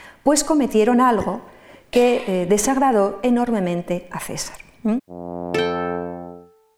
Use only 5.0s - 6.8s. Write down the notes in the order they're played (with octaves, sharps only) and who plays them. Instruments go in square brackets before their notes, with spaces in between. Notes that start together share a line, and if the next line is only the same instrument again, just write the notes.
[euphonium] F2
[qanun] A4 G5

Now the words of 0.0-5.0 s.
Pues cometieron algo que eh, desagradó enormemente a César.